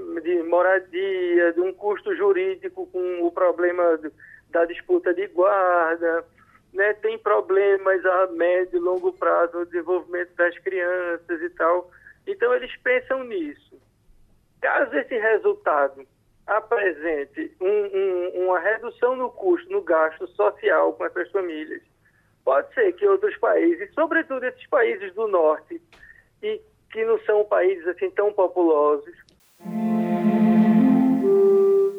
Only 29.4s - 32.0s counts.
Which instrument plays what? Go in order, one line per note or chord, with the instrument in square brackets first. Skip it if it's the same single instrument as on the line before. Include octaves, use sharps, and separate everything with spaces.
[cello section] F3 G#3 A3
[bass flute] C4
G4